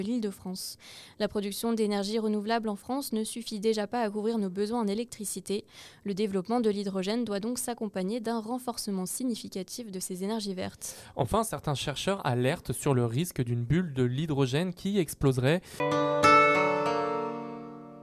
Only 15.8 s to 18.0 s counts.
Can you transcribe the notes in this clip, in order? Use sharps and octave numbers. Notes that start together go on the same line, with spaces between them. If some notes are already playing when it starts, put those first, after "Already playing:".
Already playing: D3 B4
D4
D4 A4
F#3
A#3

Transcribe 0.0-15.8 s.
l'île de France. La production d'énergie renouvelable en France ne suffit déjà pas à couvrir nos besoins en électricité. Le développement de l'hydrogène doit donc s'accompagner d'un renforcement significatif de ces énergies vertes. Enfin, certains chercheurs alertent sur le risque d'une bulle de l'hydrogène qui exploserait